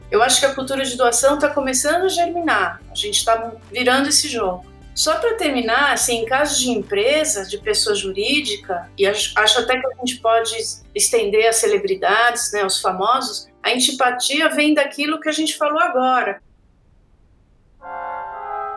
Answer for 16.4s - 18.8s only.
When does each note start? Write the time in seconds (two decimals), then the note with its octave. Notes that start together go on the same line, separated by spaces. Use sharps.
17.83 G3 C#4 C5 F5 F#5 A5
18.34 G#4 E5 G5